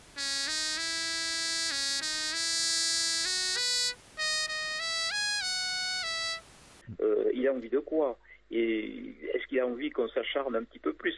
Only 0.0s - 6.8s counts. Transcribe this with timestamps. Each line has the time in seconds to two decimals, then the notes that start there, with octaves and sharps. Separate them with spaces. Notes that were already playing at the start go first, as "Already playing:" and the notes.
0.17 C#4
0.48 D#4
0.78 E4
1.71 C#4
2.02 D#4
2.33 E4
3.26 F#4
3.56 B4
4.18 D#5
4.48 D#5
4.80 E5
5.11 G#5
5.41 F#5
6.03 E5